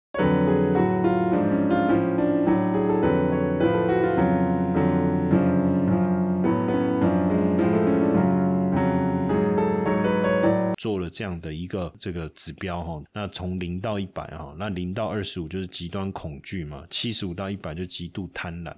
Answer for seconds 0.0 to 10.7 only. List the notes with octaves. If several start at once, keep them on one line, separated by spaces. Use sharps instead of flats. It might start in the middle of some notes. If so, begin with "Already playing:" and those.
C#5
F2 D3 F#3 B4
G#4
A2 F#3 F#4
F4
G#2 F3 D4
C#4
F4
A2 F3 C#4
D4
A2 F#3 D4
G#4
A4
F2 D3 F#3 B4
C#5
A2 F3 B4
A4
F#4
F4
F2 C#3 F#3
F2 D3 F#3
F#2 C#3 F3 D4
F#2 F3
A2 F#3 B3
B3
C#4
F#2 F3 D4
G#3
A2 F3 G#3
A3
C#4
D4
F#2 C#3 F#3 F4
F2 C#3 F#3
G#2 F#3 G#4
A4
G#2 F#3 C#5
B4
C#5
A2 F#3 D5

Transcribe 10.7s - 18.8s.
做了这样的一个这个指标哈，那从零到一百哈，那零到二十五就是极端恐惧嘛，七十五到一百就极度贪婪。